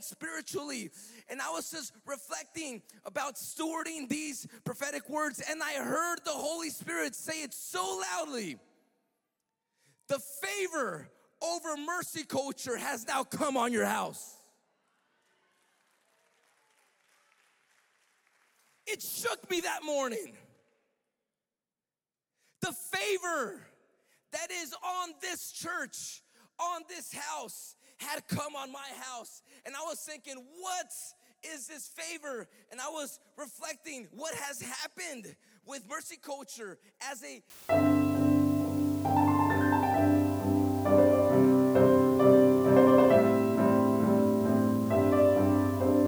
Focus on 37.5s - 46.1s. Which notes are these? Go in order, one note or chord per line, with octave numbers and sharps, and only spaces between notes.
G2 D3 C4 E5
G2 D3 C4
G2 D3 C4
G2 D3 C4 G5
A5
C6
A5
G2 G3 C4 A6
G6
A5
G5
G2 G3 C4 E5
G2 G3 C4
G2 G3 C4 D5
C5
D5
C3 G3 C4
C3 G3 C4 C5
C3 G3 C4 D5
C3 G3 C4 D5
C5
D5
C5
A2 G3 C4 E5
A2 G3 C4
A2 G3 C4
A2 G3 C4
G2 G3 C4 E5
D5
G2 G3 C4
G2 G3 C4 C5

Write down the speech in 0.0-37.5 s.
spiritually. And I was just reflecting about stewarding these prophetic words, and I heard the Holy Spirit say it so loudly. The favor over mercy culture has now come on your house. It shook me that morning. The favor that is on this church, on this house, had come on my house. And I was thinking, what is this favor? And I was reflecting what has happened with Mercy Culture as a